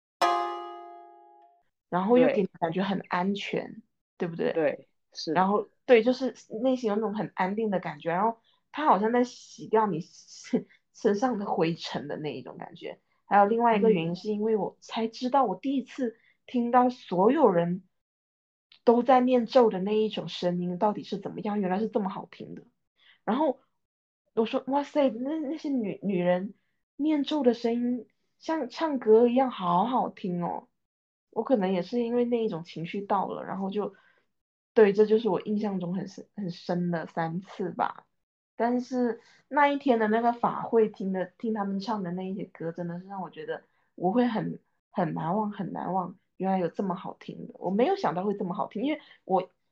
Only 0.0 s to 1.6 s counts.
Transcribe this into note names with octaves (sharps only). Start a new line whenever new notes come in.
F4 G4 G#4